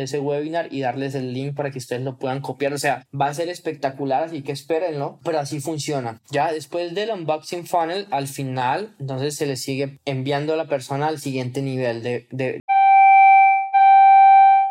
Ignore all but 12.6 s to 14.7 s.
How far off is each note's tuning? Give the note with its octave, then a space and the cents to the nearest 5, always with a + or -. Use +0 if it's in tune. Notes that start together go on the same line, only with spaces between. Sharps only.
G5 -10
G5 -5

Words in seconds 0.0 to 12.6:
ese webinar y darles el link para que ustedes lo puedan copiar. O sea, va a ser espectacular, así que espérenlo, pero así funciona. Ya después del unboxing funnel, al final, entonces se le sigue enviando a la persona al siguiente nivel de, de,